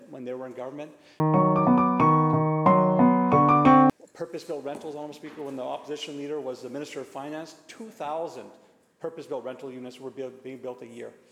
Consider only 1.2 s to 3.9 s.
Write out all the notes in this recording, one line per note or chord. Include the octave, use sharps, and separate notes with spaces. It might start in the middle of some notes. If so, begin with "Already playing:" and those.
Already playing: D#3
F#3 C#6
D6
B3
D6
D#3 C#6
D#3
F#3 C6
B3
D3 C#6
D6
C4 C#6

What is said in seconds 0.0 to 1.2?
when they were in government.